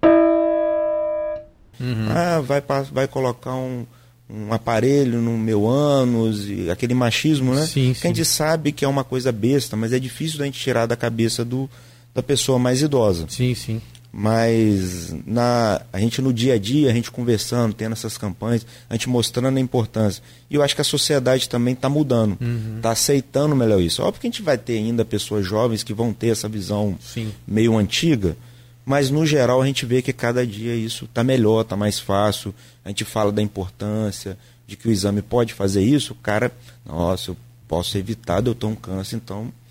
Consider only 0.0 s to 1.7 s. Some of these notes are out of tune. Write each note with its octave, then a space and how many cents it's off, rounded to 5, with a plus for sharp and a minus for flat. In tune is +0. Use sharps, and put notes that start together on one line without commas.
E4 +0 D#5 -45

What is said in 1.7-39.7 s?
Uhum. Ah, vai, vai colocar um, um aparelho no meu ânus, e aquele machismo, né? Sim, que a gente sabe que é uma coisa besta, mas é difícil da gente tirar da cabeça do, da pessoa mais idosa. Sim, sim. Mas na, a gente no dia a dia, a gente conversando, tendo essas campanhas, a gente mostrando a importância. E eu acho que a sociedade também está mudando, está uhum. Tá aceitando melhor isso. Óbvio que a gente vai ter ainda pessoas jovens que vão ter essa visão sim. meio antiga, mas no geral a gente vê que cada dia isso está melhor, está mais fácil. A gente fala da importância de que o exame pode fazer isso. O cara, nossa, eu posso evitar de eu ter um câncer, então